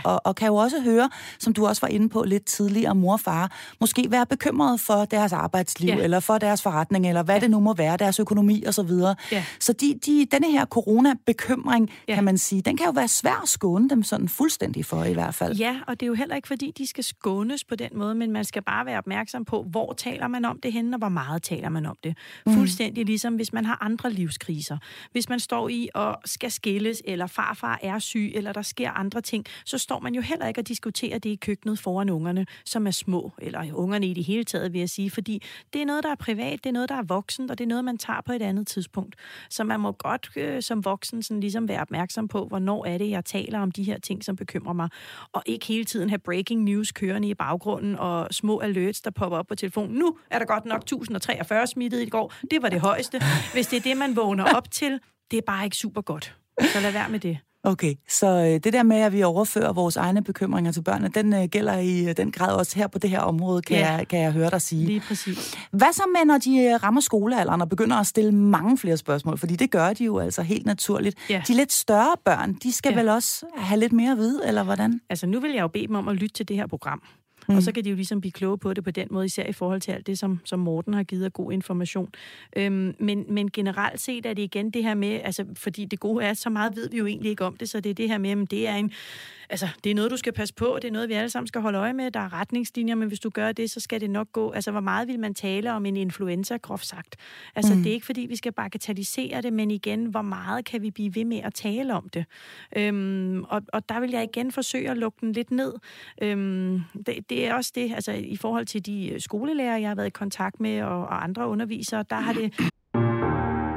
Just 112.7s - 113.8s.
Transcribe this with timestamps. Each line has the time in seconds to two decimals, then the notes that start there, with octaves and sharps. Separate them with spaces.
112.94 A#2
113.22 D#2